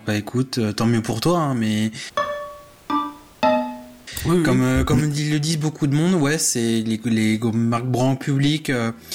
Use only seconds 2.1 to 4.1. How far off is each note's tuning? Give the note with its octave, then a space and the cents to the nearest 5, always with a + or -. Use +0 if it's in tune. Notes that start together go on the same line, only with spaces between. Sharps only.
D5 +0 C#6 +35
D4 +0 B5 -10 D6 +0
B3 +0 D#5 +0 A5 -35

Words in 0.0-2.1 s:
Bah écoute, euh, tant mieux pour toi, hein, mais